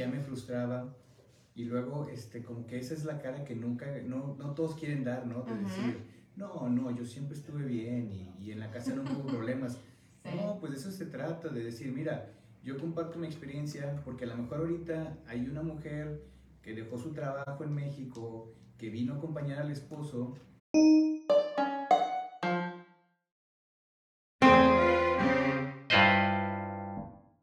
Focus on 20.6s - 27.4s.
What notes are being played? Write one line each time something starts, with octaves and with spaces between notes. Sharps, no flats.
D#4
D5
C#4
F#5
F3
E2 A3 C4 G#4
F4 B4
C#3 C4 G4
G2 E4 F4 B4 C5 D#5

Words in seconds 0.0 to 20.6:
ya me frustraba. Y luego, este, como que esa es la cara que nunca, no, no todos quieren dar, ¿no? De decir, no, no, yo siempre estuve bien y, y en la casa no hubo problemas. Sí. No, pues de eso se trata, de decir, mira, yo comparto mi experiencia porque a lo mejor ahorita hay una mujer que dejó su trabajo en México, que vino a acompañar al esposo